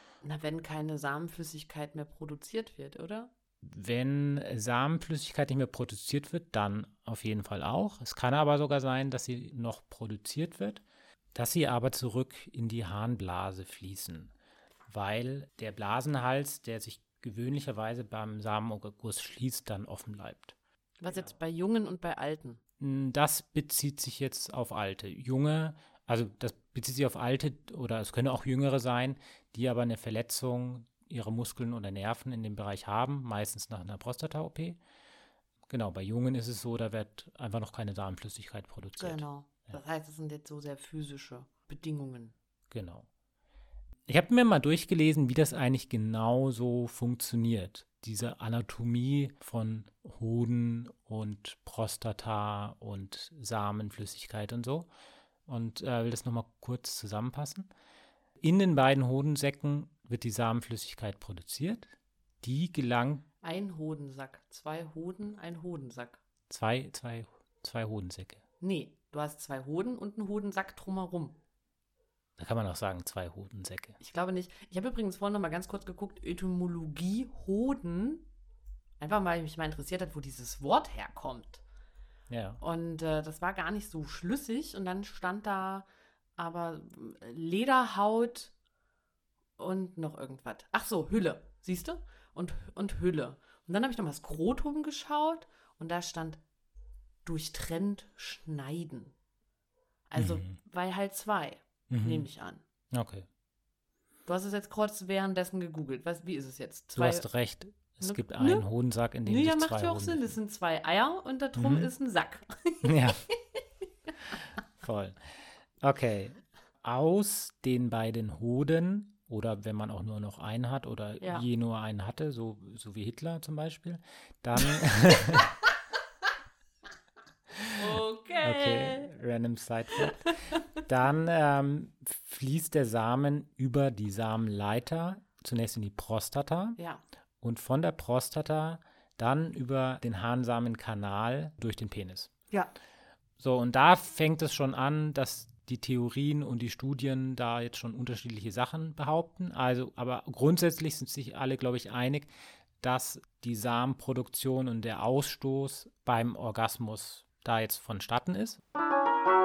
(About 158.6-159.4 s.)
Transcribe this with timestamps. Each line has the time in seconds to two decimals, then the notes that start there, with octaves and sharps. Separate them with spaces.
158.75 D4 E4
158.90 C#4 G#5
159.06 A#4
159.25 F#3 F#4 E5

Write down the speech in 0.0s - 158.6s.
Na, wenn keine Samenflüssigkeit mehr produziert wird, oder? Wenn Samenflüssigkeit nicht mehr produziert wird, dann auf jeden Fall auch. Es kann aber sogar sein, dass sie noch produziert wird, dass sie aber zurück in die Harnblase fließen, weil der Blasenhals, der sich gewöhnlicherweise beim Samenerguss schließt, dann offen bleibt. Was jetzt bei Jungen und bei Alten? Mm, Das bezieht sich jetzt auf Alte. Junge, also das bezieht sich auf Alte oder es können auch Jüngere sein, die aber eine Verletzung ihrer Muskeln oder Nerven in dem Bereich haben, meistens nach einer Prostata-OP. Genau, bei Jungen ist es so, da wird einfach noch keine Samenflüssigkeit produziert. Genau. Das heißt, es sind jetzt so sehr physische Bedingungen. Genau. Ich habe mir mal durchgelesen, wie das eigentlich genau so funktioniert. Diese Anatomie von Hoden und Prostata und Samenflüssigkeit und so. Und äh, will das nochmal kurz zusammenfassen. In den beiden Hodensäcken wird die Samenflüssigkeit produziert. Die gelangt Ein Hodensack. Zwei Hoden, ein Hodensack. zwei, zwei, zwei Hodensäcke. Nee, du hast zwei Hoden und einen Hodensack drumherum. Da kann man auch sagen, zwei Hodensäcke. Ich glaube nicht. Ich habe übrigens vorhin noch mal ganz kurz geguckt, Etymologie Hoden. Einfach weil mich mal interessiert hat, wo dieses Wort herkommt. Ja. Und äh, das war gar nicht so schlüssig. Und dann stand da aber Lederhaut und noch irgendwas. Ach so, Hülle, siehst du? Und, und Hülle. Und dann habe ich noch mal das Skrotum geschaut und da stand durchtrennt schneiden. Also Mhm. bei halt zwei, Mhm. nehme ich an. Okay. Du hast es jetzt kurz währenddessen gegoogelt. Was, wie ist es jetzt? Du hast recht. Es Ne- gibt ne? einen Hodensack, in dem Nee, sich ja, zwei macht ja auch Hoden Sinn. Es sind zwei Eier und da drum Mhm. ist ein Sack. Ja. Voll. Okay. Aus den beiden Hoden oder wenn man auch nur noch einen hat oder Ja. je nur einen hatte, so, so wie Hitler zum Beispiel, dann, Okay. okay, random side fact, dann ähm, fließt der Samen über die Samenleiter zunächst in die Prostata Ja. und von der Prostata dann über den Harnsamenkanal durch den Penis. Ja. So, und da fängt es schon an, dass die Theorien und die Studien da jetzt schon unterschiedliche Sachen behaupten. Also, aber grundsätzlich sind sich alle, glaube ich, einig, dass die Samenproduktion und der Ausstoß beim Orgasmus da jetzt vonstatten ist.